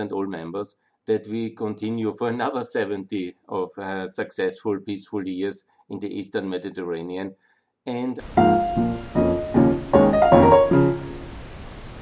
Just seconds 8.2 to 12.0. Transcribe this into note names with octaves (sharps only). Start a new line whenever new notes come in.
G#2 F3 A#3 F5
A#2 F3 A#3
F2 F3 A#3 C#4 D#5
D#2 C#3 F3 A#3 C#4
D#2 D#3 G#3 C#4 C#5
D#5
F5
F2 D#3 A#3 C#4 C#5
A#4
C#5
C#3 F3